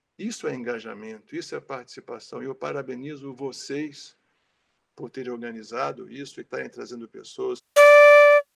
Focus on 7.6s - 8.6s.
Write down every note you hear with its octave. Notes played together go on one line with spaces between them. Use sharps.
D5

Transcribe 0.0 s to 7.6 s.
Isso é engajamento, isso é participação. E eu parabenizo vocês por terem organizado isso e estarem trazendo pessoas.